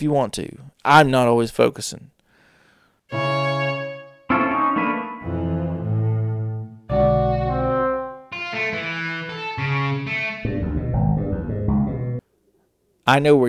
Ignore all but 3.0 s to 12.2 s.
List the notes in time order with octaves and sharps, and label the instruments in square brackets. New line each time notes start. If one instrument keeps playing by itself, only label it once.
[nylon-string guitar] C#3 E4 [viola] C#5
[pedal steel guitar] C4 C#4 E4 F4 A4
C#4 D#4
A3 A#3 D4 B4
[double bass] F2 E3
A2
[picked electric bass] B1 D3 G#3 [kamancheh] F#4 [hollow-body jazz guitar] D5
[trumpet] C4
[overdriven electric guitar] F4
A3
E3
A4
C#3
A3
[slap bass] G2
D2
B2
G#1
G2
D#2
G#2
C#2
B2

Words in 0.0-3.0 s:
you want to. I'm not always focusing.